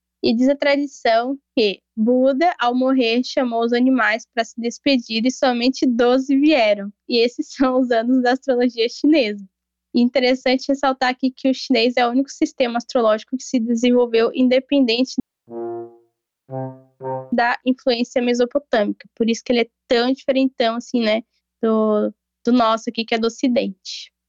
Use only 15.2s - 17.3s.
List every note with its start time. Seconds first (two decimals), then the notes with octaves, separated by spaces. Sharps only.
15.50 A#2
16.51 C3
17.02 C3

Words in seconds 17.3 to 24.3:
da influência mesopotâmica. Por isso que ele é tão diferentão, assim, né, do, do nosso aqui, que é do ocidente.